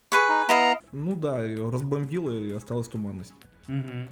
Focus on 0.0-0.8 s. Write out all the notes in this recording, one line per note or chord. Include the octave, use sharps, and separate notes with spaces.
G#4 B4 C#6
D#4
B3 E4 D#5 F5 A#5